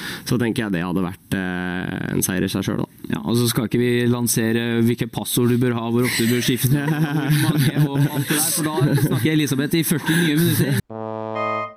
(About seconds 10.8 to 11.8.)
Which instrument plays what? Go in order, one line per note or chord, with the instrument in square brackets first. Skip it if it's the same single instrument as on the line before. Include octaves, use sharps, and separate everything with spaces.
[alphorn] A2
[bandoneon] D#5 C6